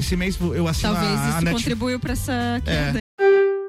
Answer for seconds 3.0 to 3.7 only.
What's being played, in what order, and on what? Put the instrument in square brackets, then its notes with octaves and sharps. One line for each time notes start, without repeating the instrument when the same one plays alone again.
[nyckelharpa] G4